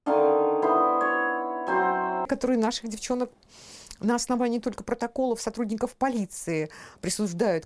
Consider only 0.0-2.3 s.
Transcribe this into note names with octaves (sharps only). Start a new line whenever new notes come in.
D3 D#3 F5
B3 E4 C5
C#5
F#3 C4 C5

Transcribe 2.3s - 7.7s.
которые наших девчонок на основании только протоколов сотрудников полиции присуждают